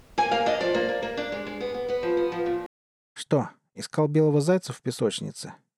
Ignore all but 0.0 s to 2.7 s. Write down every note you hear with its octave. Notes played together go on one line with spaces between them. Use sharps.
A#3 G#5
A#3 F5
D4 D#5
F3 D5
A#3
A#3
A#3
D4
G#3
G#3
B3
B3
B3 B4
F3
B3
F3
A#2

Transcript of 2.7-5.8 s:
«Что, искал белого зайца в песочнице?»